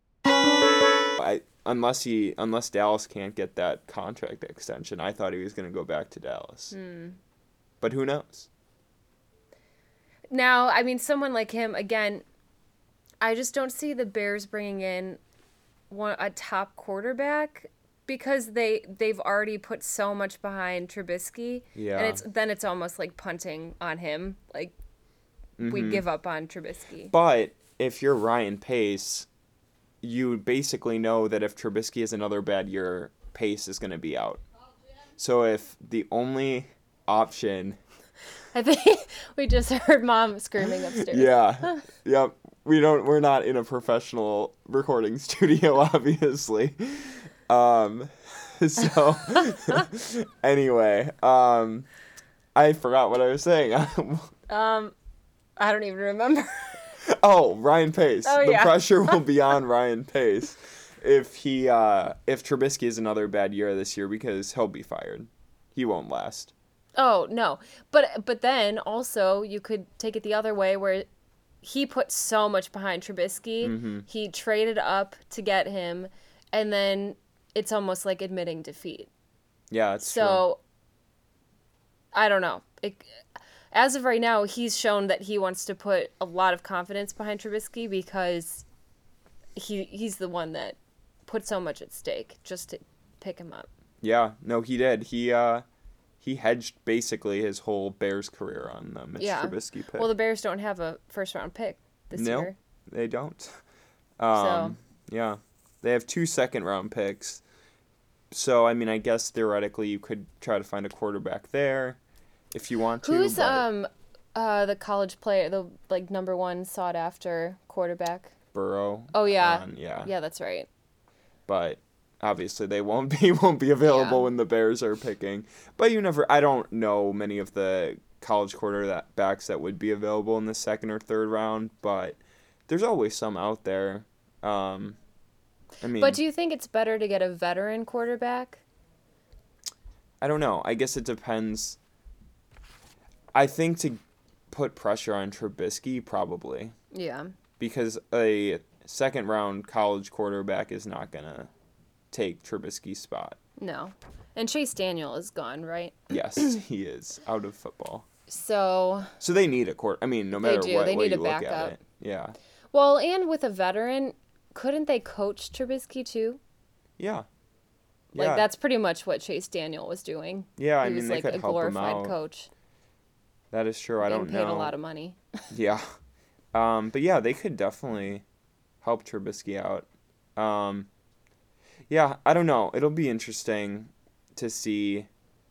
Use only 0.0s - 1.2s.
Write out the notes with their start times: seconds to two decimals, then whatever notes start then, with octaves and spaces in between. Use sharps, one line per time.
0.25 C#4 B4
0.44 D4
0.62 A4 C#5
0.81 A4 C#5